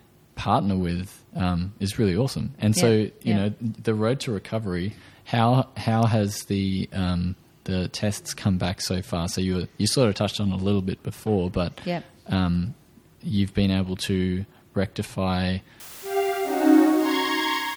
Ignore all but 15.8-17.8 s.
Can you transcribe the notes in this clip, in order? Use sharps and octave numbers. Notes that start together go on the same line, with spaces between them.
G4 F5
C#4 D#4 F#4
A#5 C6 C#6 G#6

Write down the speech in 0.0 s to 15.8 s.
partner with um, is really awesome. And so, you yeah. know, the road to recovery. How how has the um, the tests come back so far? So you were, you sort of touched on a little bit before, but Yep. um, you've been able to rectify,